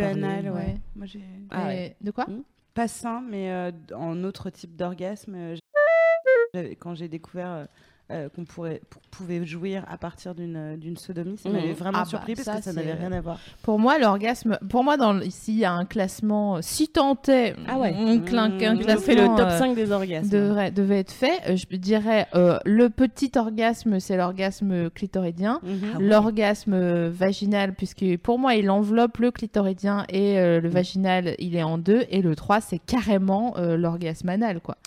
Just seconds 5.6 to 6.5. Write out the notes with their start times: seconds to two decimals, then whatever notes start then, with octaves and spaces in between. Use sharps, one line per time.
5.76 D5
5.87 E5
6.27 C5
6.36 A#4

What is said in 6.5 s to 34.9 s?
Quand j'ai découvert euh, qu'on pourrait, pour- pouvait jouir à partir d'une euh, d'une sodomie, ça Mhm. m'avait vraiment Ah bah, surpris parce ça, que ça n'avait rien à voir. Pour moi, l'orgasme, pour moi, dans, le- ici, il y a un classement, euh, si tant est, Ah ouais. on clinque un Mmh. On classement. fait le top euh, 5 des orgasmes. devrait, devait être fait. Je dirais euh, le petit orgasme, c'est l'orgasme clitoridien. Mhm. Ah ouais. L'orgasme vaginal, puisque pour moi, il enveloppe le clitoridien et euh, le vaginal, il est en deux. Et le 3, c'est carrément euh, l'orgasme anal, quoi.